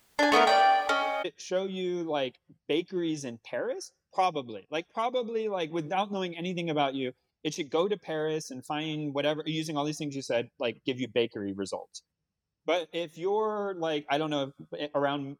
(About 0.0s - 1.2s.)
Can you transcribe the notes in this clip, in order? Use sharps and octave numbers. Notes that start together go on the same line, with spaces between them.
D4 G#5
A3 B3 E4 A#4
D5 D#5 G5
C#4 D#5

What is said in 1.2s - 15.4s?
it show you like bakeries in Paris? Probably. Like probably like without knowing anything about you, it should go to Paris and find whatever using all these things you said, like give you bakery results. But if you're like I don't know around